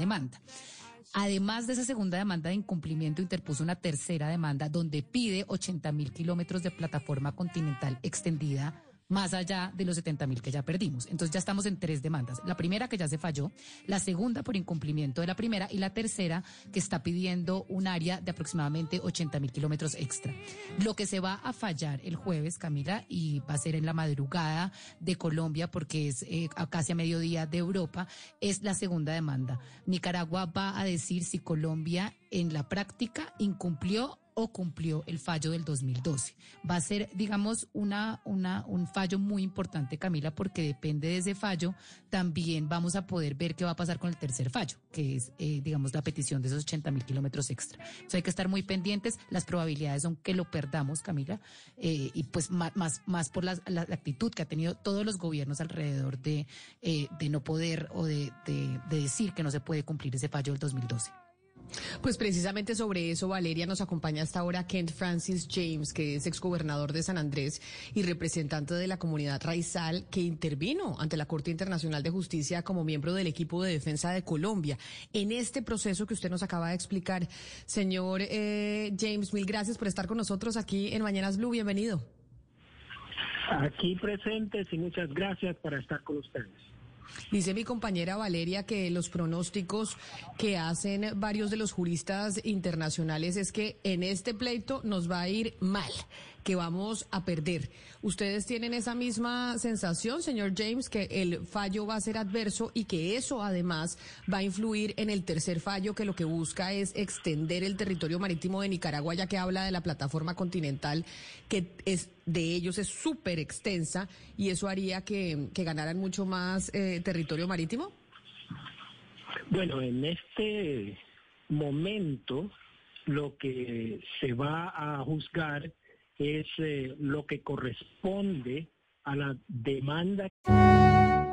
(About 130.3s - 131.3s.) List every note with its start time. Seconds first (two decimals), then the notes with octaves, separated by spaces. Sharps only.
130.48 D2 G#2 F#4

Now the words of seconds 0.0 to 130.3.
demanda. Además de esa segunda demanda de incumplimiento, interpuso una tercera demanda donde pide 80 mil kilómetros de plataforma continental extendida más allá de los 70 mil que ya perdimos. Entonces ya estamos en tres demandas. La primera que ya se falló, la segunda por incumplimiento de la primera y la tercera que está pidiendo un área de aproximadamente 80 mil kilómetros extra. Lo que se va a fallar el jueves, Camila, y va a ser en la madrugada de Colombia porque es eh, casi a mediodía de Europa, es la segunda demanda. Nicaragua va a decir si Colombia en la práctica incumplió o cumplió el fallo del 2012. Va a ser, digamos, una, una, un fallo muy importante, Camila, porque depende de ese fallo, también vamos a poder ver qué va a pasar con el tercer fallo, que es, eh, digamos, la petición de esos 80 mil kilómetros extra. Entonces hay que estar muy pendientes. Las probabilidades son que lo perdamos, Camila, eh, y pues más, más, más por la, la, actitud que ha tenido todos los gobiernos alrededor de, eh, de no poder o de, de, de decir que no se puede cumplir ese fallo del 2012. Pues precisamente sobre eso, Valeria, nos acompaña hasta ahora Kent Francis James, que es exgobernador de San Andrés y representante de la comunidad raizal, que intervino ante la Corte Internacional de Justicia como miembro del equipo de defensa de Colombia. En este proceso que usted nos acaba de explicar, señor eh, James, mil gracias por estar con nosotros aquí en Mañanas Blue. Bienvenido. Aquí presentes y muchas gracias por estar con ustedes. Dice mi compañera Valeria que los pronósticos que hacen varios de los juristas internacionales es que en este pleito nos va a ir mal, que vamos a perder. ¿Ustedes tienen esa misma sensación, señor James, que el fallo va a ser adverso y que eso además va a influir en el tercer fallo que lo que busca es extender el territorio marítimo de Nicaragua, ya que habla de la plataforma continental que es de ellos es súper extensa y eso haría que, que ganaran mucho más eh, territorio marítimo? Bueno, en este momento lo que se va a juzgar es eh, lo que corresponde a la demanda